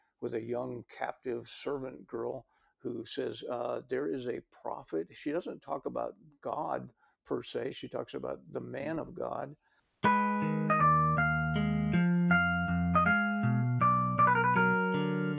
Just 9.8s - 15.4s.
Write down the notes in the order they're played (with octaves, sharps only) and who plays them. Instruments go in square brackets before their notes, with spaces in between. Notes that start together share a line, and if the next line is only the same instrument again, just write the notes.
[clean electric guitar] G#3 B4
D#3
D#5
D#2 D5
D#2 F5
G#3
F3
F2 F5
F2
D#5
G#3 F5
B2
B1 D5
B1 D5
B4
A#4
B4
F#3 A#4
D3